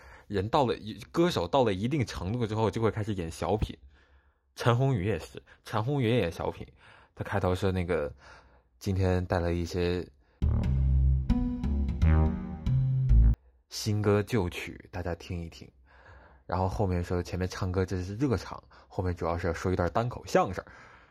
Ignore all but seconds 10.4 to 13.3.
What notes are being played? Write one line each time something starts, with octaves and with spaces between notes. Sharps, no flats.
D1
C2
B3
C#2
F2
D#2
F#3
C3
A1